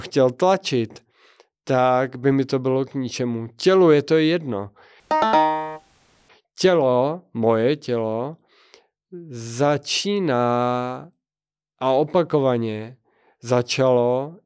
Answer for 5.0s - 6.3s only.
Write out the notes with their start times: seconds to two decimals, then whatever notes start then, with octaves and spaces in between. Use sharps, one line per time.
5.11 D#4
5.22 A3
5.33 D#3